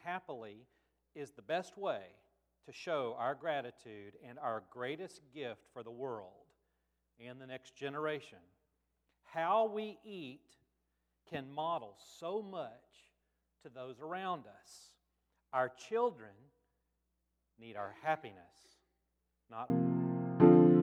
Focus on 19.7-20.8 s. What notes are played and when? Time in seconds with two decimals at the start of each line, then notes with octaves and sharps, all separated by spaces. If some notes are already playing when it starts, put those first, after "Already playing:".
Already playing: C3 F3 A#3 F4
20.40 D3 F3 C4 F4 A4